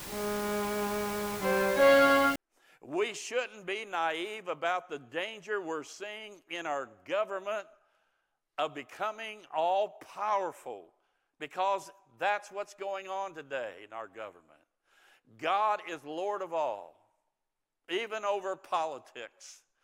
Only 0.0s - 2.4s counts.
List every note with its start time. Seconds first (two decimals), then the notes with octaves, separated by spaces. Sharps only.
0.10 G#3
1.42 G3 C5
1.78 C#4 C#5 F5